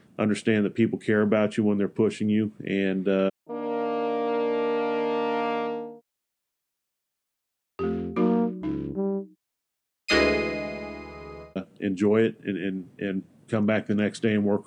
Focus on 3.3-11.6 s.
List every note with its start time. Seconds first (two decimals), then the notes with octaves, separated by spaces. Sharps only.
3.49 D#3 A#3 D4
7.79 F2 A3 G4
8.16 F#3 A#3 D#4 F#4
8.63 C#2 D#4
8.95 G3
10.08 D2 E3 G#3 D#5 C7 D#7